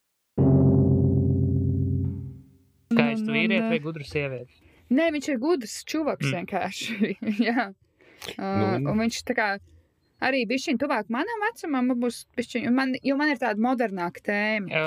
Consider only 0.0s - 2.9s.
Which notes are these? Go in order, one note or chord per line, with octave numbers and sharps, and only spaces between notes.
C#2 F#2 C3